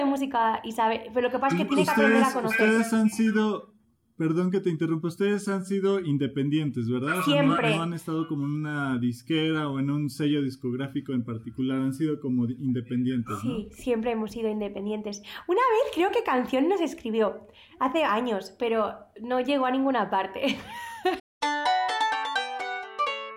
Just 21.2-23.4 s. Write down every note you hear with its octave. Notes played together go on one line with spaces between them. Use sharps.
D4 A5
F#4 B5
A4 A5
A5
C#4 G5
A5
B3 G5
G4 F#5
A3
D5
A3 C#5